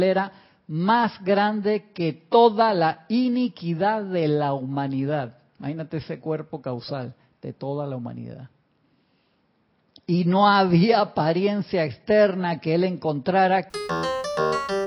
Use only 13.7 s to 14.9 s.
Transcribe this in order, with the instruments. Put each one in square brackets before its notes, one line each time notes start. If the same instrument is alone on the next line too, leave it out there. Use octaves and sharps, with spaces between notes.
[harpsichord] G#4
E2
C4
D5
D#2
C#4
G3